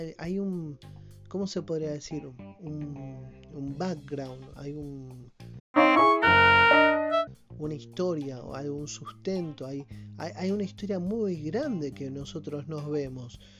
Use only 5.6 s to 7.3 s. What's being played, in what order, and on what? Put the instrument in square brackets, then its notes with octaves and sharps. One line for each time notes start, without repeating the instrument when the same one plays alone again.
[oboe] C4 [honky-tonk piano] D#4 C#5 F5
[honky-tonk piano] E4 G#4 [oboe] C#6
[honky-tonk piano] F#1 F#6 [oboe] A#4
[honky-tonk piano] D4 D#5
[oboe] E5